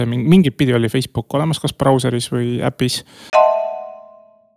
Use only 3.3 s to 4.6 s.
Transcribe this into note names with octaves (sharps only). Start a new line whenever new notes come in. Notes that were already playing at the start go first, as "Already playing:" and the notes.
D#5 E5 F#5 A5 C6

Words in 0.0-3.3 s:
see mingit pidi oli Facebook olemas, kas brauseris või äpis.